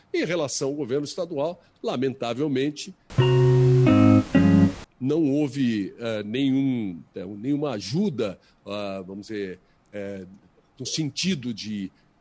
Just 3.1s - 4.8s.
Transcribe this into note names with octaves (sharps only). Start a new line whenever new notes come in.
C3 F#4 A#5
G#2 C4 D#4
G2 A#2 F3 G#3 C#4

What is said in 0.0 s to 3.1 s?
Em relação ao governo estadual, lamentavelmente,